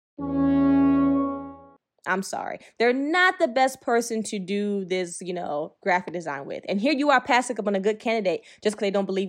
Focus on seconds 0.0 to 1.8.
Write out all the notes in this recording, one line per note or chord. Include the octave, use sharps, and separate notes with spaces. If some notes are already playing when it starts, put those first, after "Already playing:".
E2 C#4